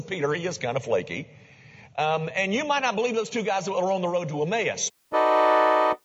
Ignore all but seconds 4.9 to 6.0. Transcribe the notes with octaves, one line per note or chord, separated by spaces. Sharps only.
D#4 F#4 A4 B4 D5 D#5